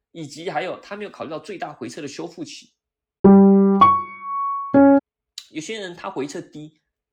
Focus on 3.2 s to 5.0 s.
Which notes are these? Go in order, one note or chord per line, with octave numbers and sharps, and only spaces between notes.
G3
C#6
C#4